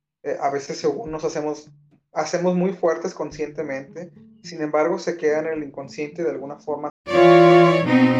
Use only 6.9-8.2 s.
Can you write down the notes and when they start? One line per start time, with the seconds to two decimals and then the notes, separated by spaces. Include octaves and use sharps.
7.09 E3 F4 C#5 D5
7.85 B2 C4 D#4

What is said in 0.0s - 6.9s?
Eh, a veces según nos hacemos, hacemos muy fuertes conscientemente, sin embargo se queda en el inconsciente y de alguna forma